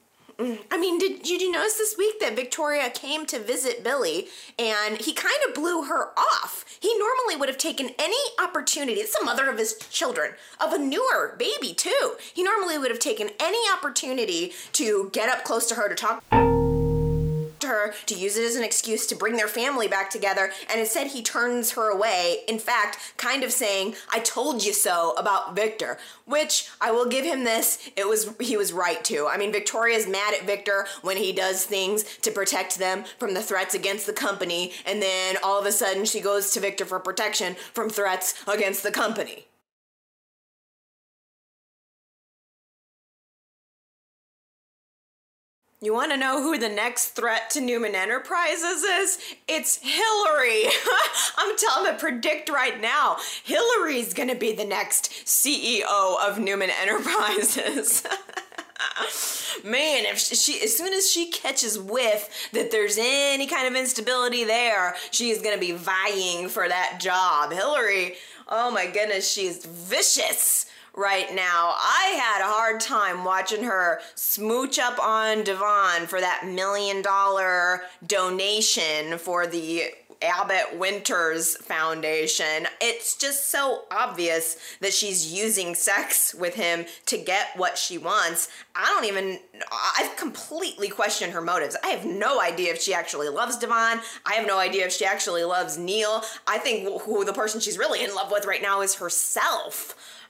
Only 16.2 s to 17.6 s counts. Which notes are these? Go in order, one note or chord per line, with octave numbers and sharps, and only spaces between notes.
E1 A#2 D#3 C4 A#4 A5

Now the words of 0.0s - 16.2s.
I mean, did, did you notice this week that Victoria came to visit Billy and he kind of blew her off? He normally would have taken any opportunity, it's the mother of his children, of a newer baby too. He normally would have taken any opportunity to get up close to her, to talk